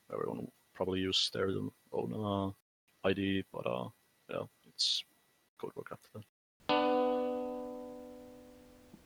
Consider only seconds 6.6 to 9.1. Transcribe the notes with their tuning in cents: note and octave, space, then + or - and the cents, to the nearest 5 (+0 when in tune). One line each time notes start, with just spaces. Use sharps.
B3 +20 D4 +20